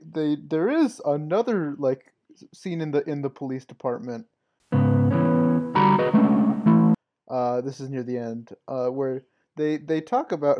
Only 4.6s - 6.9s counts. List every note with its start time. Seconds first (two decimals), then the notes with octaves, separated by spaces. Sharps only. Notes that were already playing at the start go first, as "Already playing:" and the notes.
4.72 G#2 C#3 B3
5.11 E3 B3 C#4
5.75 D3 G3 F#4 A#5 B5
5.99 F#4 G#4 B4 D#5
6.14 G#3 A3 C#4 D4
6.66 E3 A3 E4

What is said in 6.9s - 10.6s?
Uh, this is near the end, uh, where they they talk about